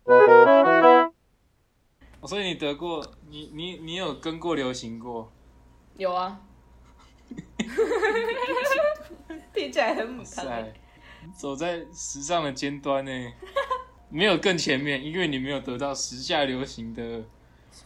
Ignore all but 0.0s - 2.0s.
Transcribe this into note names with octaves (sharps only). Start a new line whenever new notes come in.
B2 B4
G#4
B2 A#4
C#4 E4
E3 F#4
B3 E4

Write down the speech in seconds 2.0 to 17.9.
哦所以你得过，你你你有跟过流行过？有啊，听起来很母汤欸。走在时尚的尖端呢。没有更前面，因为你没有得到时下流行的。